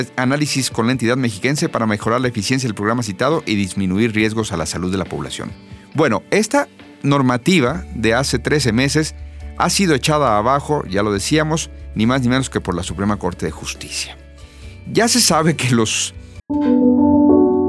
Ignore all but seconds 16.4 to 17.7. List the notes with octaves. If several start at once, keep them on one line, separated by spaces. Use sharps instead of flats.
D4
B3
B3
D4
D4
F#4
D4